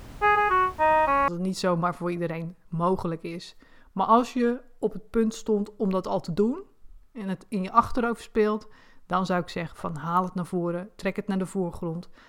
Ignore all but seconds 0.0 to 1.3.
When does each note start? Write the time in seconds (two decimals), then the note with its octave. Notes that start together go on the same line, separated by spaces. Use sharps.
0.22 G#4
0.36 G#4
0.50 F#4
0.79 D#4
1.07 C#4